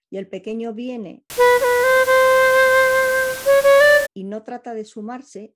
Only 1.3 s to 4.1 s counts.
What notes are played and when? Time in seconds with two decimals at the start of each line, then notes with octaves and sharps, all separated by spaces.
1.38 B4
1.61 C#5
1.64 B4
1.84 C5
2.07 C5
3.46 C#5
3.63 C#5
3.81 D5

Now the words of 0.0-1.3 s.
y el pequeño viene